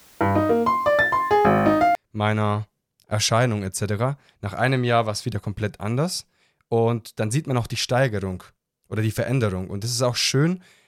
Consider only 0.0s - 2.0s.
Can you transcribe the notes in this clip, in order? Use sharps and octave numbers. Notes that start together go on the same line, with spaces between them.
G2
D#4
A#3
C6
D5
A6
C6
G#4
G#1
D#4
F5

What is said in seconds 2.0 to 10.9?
meiner Erscheinung etc. Nach einem Jahr war es wieder komplett anders und dann sieht man auch die Steigerung oder die Veränderung und das ist auch schön,